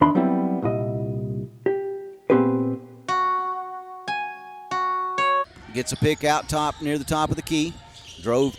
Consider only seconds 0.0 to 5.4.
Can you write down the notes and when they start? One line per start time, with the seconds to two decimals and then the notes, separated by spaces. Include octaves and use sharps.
0.01 E2 D#3 D4 E5 B5 C6
0.15 F#3 G3 B3 C4 E4
0.62 C2 A#2 E4 D#5
1.66 G4
2.30 A#2 B3 C4 G4 G#4 B4
3.08 F#4
4.08 G#5
4.71 F#4
5.18 C#5